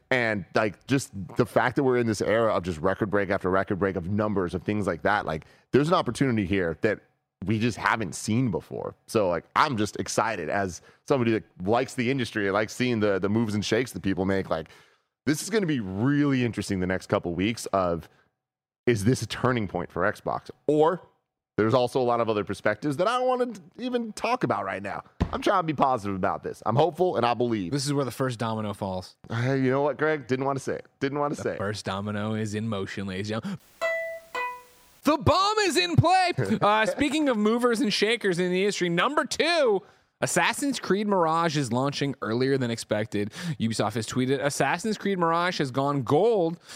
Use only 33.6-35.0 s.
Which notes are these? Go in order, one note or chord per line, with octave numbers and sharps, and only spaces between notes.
E5
B4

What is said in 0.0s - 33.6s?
And like just the fact that we're in this era of just record break after record break of numbers of things like that, like there's an opportunity here that we just haven't seen before. So like I'm just excited as somebody that likes the industry and likes seeing the the moves and shakes that people make. Like this is going to be really interesting the next couple weeks of is this a turning point for Xbox or there's also a lot of other perspectives that I don't want to even talk about right now. I'm trying to be positive about this. I'm hopeful and I believe. this is where the first domino falls. Uh, you know what, Greg? Didn't want to say it. Didn't want to say it. First domino is in motion, ladies and gentlemen.